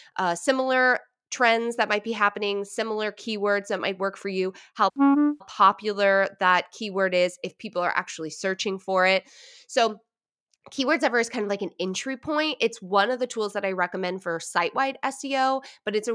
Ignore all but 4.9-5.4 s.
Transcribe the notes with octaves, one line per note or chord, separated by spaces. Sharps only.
C#4
D4